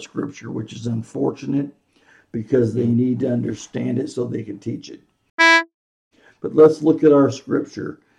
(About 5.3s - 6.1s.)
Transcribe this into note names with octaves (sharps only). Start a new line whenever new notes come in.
E4